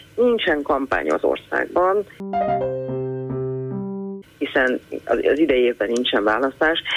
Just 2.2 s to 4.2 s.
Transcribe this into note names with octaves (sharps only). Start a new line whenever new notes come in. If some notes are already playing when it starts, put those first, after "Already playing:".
Already playing: G3
F5
D#5
C3 F5
C5
C3
C3
G3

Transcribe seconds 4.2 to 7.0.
hiszen az idei évben nincsen választás,